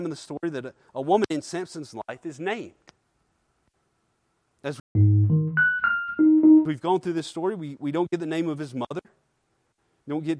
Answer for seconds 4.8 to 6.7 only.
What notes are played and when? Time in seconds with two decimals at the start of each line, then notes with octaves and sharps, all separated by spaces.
4.95 G#2
5.30 D#3
5.57 F#6
5.84 F6
6.19 D#4
6.43 D#4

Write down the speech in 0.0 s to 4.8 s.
in the story that a, a woman in Samson's life is named. As